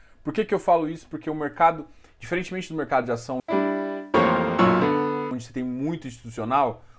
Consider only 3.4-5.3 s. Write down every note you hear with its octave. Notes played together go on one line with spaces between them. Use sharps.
G3 D4 E4
A1 F2 F3 G3 A#3 C#5
B1 F#2 A#2 C#5 E6
D3 B3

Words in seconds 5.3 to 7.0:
onde você tem muito institucional,